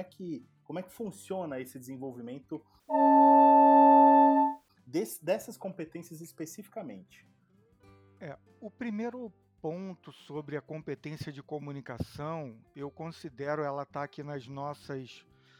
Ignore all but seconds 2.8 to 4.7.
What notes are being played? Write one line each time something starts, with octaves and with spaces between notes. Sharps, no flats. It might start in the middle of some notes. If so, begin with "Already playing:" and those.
C#4 D#5 A5